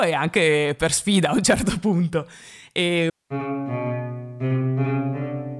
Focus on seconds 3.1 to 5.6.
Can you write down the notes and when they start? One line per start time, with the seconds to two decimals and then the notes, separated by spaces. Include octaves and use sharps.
3.31 C#3
3.68 B2
4.41 C3
4.77 C#3
5.13 D3